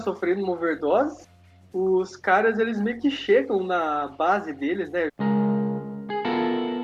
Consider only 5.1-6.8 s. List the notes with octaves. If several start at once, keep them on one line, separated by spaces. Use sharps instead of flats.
C#2 G#3 A#4
G#4
B3 E4 F4 A4 A#4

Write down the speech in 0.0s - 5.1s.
sofrendo uma overdose, os caras eles meio que chegam na base deles, né?